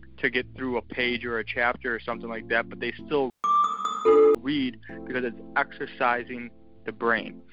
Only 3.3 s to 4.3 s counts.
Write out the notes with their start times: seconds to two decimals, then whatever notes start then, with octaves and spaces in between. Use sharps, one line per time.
3.44 D6
3.64 D#6
3.85 D#6
4.05 D4 F4 A4